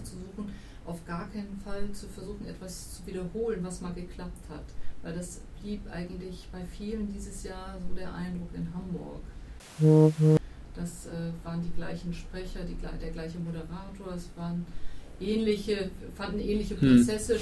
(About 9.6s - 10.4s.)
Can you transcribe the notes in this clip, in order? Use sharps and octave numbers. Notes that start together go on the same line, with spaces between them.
D#3
D#3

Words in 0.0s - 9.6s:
auch zu suchen auf gar keinen Fall zu versuchen, etwas zu wiederholen, was mal geklappt hat. Weil das blieb eigentlich bei vielen dieses Jahr so der Eindruck in Hamburg.